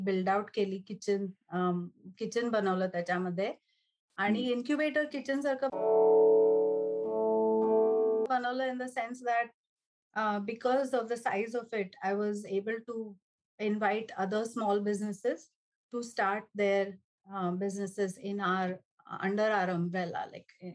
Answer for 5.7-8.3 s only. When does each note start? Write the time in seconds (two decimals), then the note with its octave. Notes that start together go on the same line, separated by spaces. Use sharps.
5.72 D3 F#3 E4
7.03 A2 A3
7.62 A3 B3 C4 G4